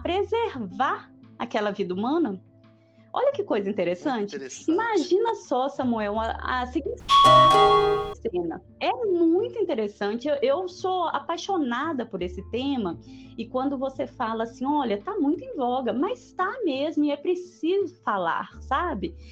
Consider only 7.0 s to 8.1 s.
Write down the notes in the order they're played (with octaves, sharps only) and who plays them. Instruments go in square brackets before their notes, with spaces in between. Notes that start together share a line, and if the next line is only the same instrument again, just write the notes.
[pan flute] C#6
[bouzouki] C3 D#4 E4
D#3 G4 G#4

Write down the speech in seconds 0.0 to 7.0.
preservar aquela vida humana Olha que coisa interessante. interessante. Imagina só, Samuel, a, a, seguinte